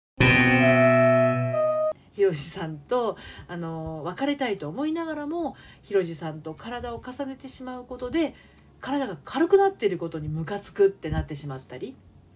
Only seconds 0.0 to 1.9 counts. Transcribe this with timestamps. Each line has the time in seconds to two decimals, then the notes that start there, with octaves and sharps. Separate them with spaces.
0.20 B2 C4
0.61 E5
1.53 D#5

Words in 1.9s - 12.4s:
ひろじさんとあの別れたいと思いながらもひろじさんと体を重ねてしまうことで体が軽くなっていることにムカつくってなってしまったり